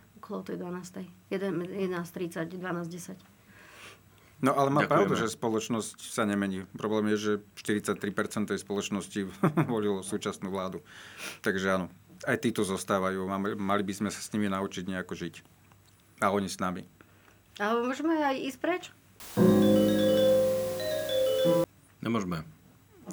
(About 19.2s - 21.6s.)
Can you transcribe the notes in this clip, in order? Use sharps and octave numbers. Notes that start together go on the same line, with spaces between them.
A1 G#2 F#3 C4 C#5
C#5
C5
A4
C#5
C5
A4
C5
D#5
C#5
C5
A4
C5
E3 A4